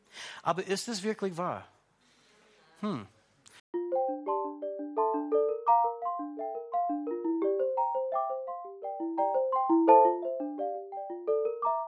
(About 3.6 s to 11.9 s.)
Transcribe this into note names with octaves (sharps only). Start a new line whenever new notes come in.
F4
C5 G5
D4
G4 D5 A5 C6
D4
G4 D5
D4
A4 E5 A5 C6
D4
A4 D5
A#4
F5 A#5 D6
A#4
F5 C6
D4
A4 E5 G5
A#4
F5 C6
D4
F4 A#4
E4
G4 D5
C5
G5 A#5
C5
E5 G5 D6
C5
F5 C6
G4
A#4 D5 G5
E4
G4 D5 G5 A#5
C5
G5 C6
E4
A4 C5 E5 A5
F4
C5 E5
D4
G4 D5 F5
G4
D5 G5
F4
A4 D5
A#4
E5 A#5 D6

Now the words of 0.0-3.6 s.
Aber ist es wirklich wahr? Hm.